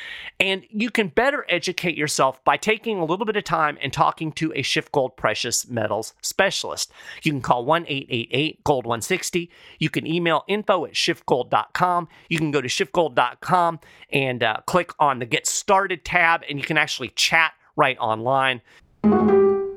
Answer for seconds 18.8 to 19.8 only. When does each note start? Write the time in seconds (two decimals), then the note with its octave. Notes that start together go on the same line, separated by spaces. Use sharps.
19.04 G#3
19.12 F#4
19.20 G#3
19.28 G4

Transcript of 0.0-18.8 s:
And you can better educate yourself by taking a little bit of time and talking to a SchiffGold Precious Metals specialist. You can call 1 888 Gold 160. You can email info at schiffgold.com. You can go to schiffgold.com and uh, click on the Get Started tab, and you can actually chat right online